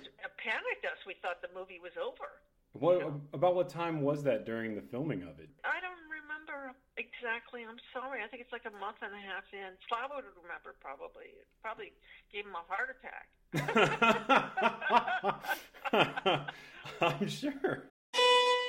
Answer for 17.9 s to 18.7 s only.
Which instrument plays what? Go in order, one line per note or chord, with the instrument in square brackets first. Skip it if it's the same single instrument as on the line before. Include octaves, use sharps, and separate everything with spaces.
[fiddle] B4